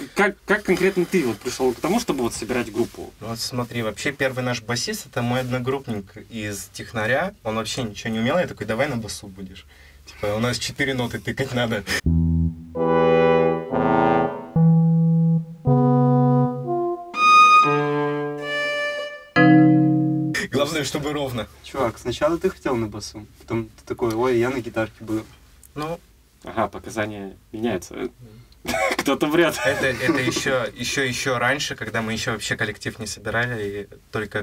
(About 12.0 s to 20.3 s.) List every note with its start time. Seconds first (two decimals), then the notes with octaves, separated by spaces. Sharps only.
12.06 E2
12.75 E2 E3 G4 B4
13.71 E2 A2 C3
14.56 E3
15.67 C#3 B3
16.67 F4
17.18 D#6
17.69 D3
18.41 D5
19.36 C#3 F3 C4 D#4 B4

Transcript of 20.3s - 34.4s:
Главное, чтобы ровно. Чувак, сначала ты хотел на басу, потом ты такой, ой, я на гитарке буду. Ну, Ага, показания меняются. Кто-то вряд. это, это еще, еще, еще раньше, когда мы еще вообще коллектив не собирали и только